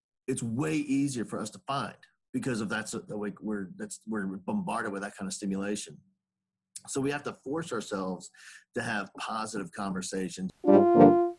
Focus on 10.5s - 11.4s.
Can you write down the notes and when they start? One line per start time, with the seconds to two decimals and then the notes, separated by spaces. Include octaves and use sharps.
10.65 G#2 G3 D4 F4
10.94 G2 D3 F3 A#3 D4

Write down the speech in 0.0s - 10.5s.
it's way easier for us to find because of that's the way we're that's we're bombarded with that kind of stimulation. So we have to force ourselves to have positive conversations.